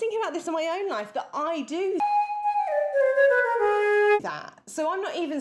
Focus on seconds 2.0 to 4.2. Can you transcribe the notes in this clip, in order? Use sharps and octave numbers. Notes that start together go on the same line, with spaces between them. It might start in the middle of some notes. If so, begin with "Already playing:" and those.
Already playing: G#5
G#5
G5
D#5
D5
C#5
C5
C#5
B4
A#4
G#4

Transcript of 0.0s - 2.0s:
thinking about this in my own life that I do